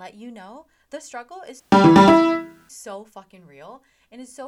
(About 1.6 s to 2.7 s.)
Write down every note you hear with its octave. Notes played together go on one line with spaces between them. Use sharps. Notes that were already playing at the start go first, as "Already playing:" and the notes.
G3
E3
G3
E4